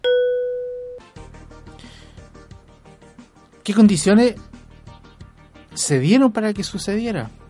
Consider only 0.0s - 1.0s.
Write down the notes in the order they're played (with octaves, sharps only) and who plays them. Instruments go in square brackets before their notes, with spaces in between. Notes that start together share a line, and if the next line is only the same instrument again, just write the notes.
[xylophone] B4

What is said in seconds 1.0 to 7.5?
¿Qué condiciones se dieron para que sucediera?